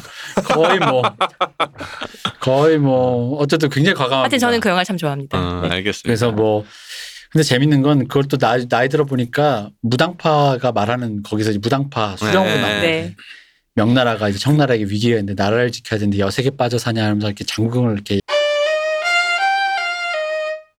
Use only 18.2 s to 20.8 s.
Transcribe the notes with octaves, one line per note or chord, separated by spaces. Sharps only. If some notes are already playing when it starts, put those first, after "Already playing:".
D5
D#5
F5
G5
F5
D#5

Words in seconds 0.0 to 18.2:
거의 뭐 거의 뭐 어쨌든 굉장히 과감합니다. 하여튼 저는 그 영화 참 좋아합니다. 어, 네. 알겠습니다. 그래서 뭐 근데 재밌는 건 그걸 또 나이, 나이 들어 보니까 무당파가 말하는 거기서 이제 무당파 수령으로 네. 네. 명나라가 이제 청나라에게 위기가 있는데 나라를 지켜야 되는데 여색에 빠져 사냐 하면서 이렇게 장국을 이렇게